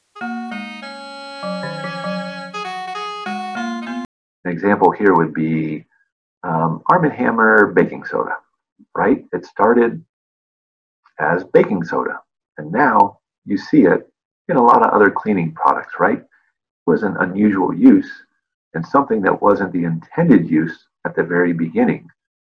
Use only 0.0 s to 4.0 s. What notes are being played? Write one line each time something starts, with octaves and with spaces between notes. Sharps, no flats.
G#4
A#3 F#4
G#3 D#4
C#4
F#3
D#3
F3
F#3
G#4
F#4
F#4
G#4
G#3 F#4
A#3 F4
D#4
B3 F4